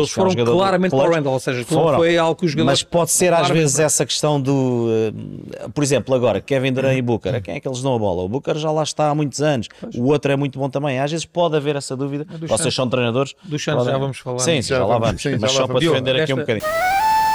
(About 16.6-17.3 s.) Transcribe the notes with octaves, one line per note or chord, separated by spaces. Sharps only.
D#5
E5
F#5
G5
A5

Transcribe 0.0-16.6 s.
eles que é um foram claramente para o. Randall, ou seja, não foi algo que os jogadores- Mas pode ser às vezes para- essa questão do. eh, Por exemplo, agora, Kevin Durant e Booker, a quem é que eles dão a bola? O Booker já lá está há muitos anos, o outro é muito bom também. Às vezes pode haver essa dúvida. Vocês Santos. são treinadores. Do Santos já vamos falar. Sim, Já já, lá vamos, sim, Mas só para defender aqui desta, um bocadinho.